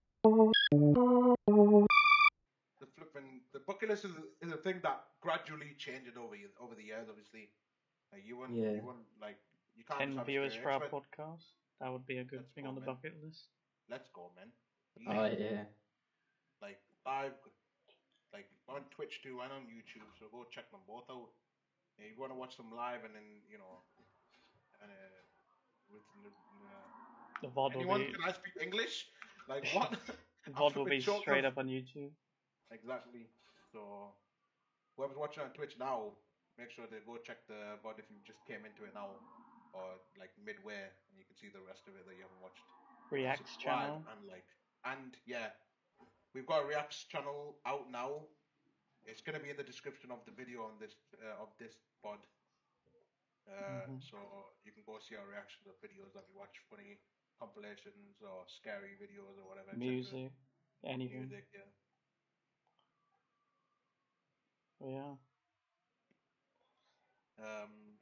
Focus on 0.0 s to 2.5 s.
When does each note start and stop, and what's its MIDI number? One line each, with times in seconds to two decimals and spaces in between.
0.24 0.52 57
0.54 0.67 92
0.72 0.94 50
0.95 1.35 59
1.48 1.86 56
1.90 2.28 86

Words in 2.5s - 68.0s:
the flipping. The bucket list is, a- is a thing that gradually changed over over the years. Obviously, like you wouldn't, Yeah. you wouldn't like you can't. 10 just have viewers for our stereotype. podcast. That would be a good Let's thing go, on the man. bucket list. Let's go, man. Oh yeah. like live, like on Twitch too and on YouTube. So go check them both out. Yeah, you want to watch them live, and then you know, and uh, with uh, The VOD will anyone be, can I speak English? Like what? the VOD will be straight up on YouTube. exactly. So whoever's watching on Twitch now, make sure they go check the VOD if you just came into it now, or like midway, and you can see the rest of it that you haven't watched. Reacts channel. and like and yeah we've got a reacts channel out now it's going to be in the description of the video on this uh, of this pod uh, Mhm. so you can go see our reactions of videos that we watch funny compilations or scary videos or whatever etc. Music. Anything. music yeah Yeah. um